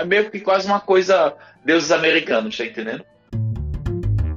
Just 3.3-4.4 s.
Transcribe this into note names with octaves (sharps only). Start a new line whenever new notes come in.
A2
D2
D3
G#2 F3
G#1
D#2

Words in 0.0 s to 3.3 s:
É meio que quase uma coisa deuses americanos, tá entendendo?